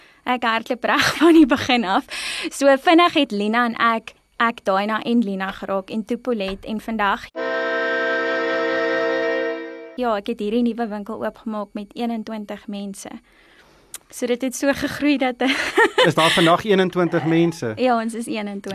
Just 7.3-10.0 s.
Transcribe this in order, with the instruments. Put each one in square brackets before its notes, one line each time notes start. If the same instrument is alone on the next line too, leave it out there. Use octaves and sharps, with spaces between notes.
[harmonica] C4 E4 A#4